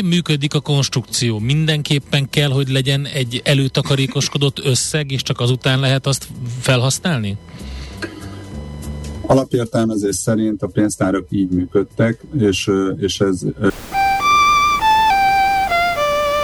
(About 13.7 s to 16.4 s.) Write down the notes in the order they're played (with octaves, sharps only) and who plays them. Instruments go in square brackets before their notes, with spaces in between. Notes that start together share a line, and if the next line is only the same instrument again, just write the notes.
[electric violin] G5
D6
A5
G5
F5
D5